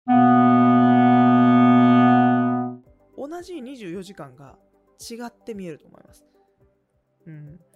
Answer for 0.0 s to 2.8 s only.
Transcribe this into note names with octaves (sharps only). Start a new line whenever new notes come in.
B2 A#3 B3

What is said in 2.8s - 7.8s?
同じ24時間が 違って見えると思います。うん。